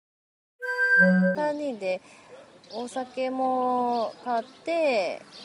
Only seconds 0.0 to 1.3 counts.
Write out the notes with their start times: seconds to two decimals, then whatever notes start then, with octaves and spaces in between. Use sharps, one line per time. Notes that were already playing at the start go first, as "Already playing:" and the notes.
0.62 B4 G6
0.99 F#3